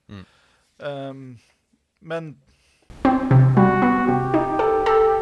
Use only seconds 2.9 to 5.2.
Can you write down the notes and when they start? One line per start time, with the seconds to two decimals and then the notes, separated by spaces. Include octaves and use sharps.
3.05 C4
3.31 C3
3.56 G3 F#4
3.82 B3
4.07 C3 G4
4.34 D#4
4.59 A4
4.86 A4